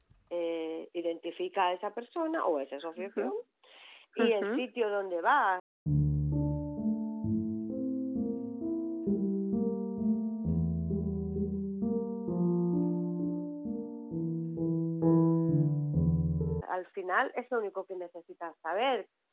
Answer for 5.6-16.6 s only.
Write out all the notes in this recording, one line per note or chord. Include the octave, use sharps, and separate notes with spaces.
D2
D4
A3
A2
C4
A#3
E4
G3
A#3
A3
E2
G3
G3
A#3
F3
D4
D4
A#3
E3
E3
E3
D3
E2
A4